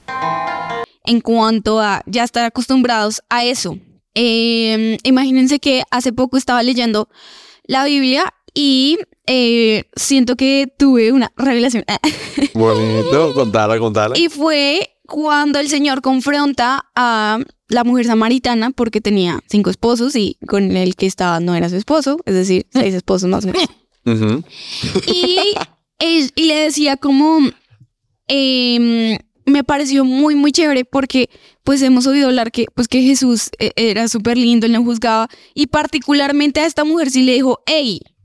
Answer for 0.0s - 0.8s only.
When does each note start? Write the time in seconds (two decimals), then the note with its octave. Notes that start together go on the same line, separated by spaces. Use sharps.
0.08 C4
0.22 E3
0.47 F4
0.70 A#3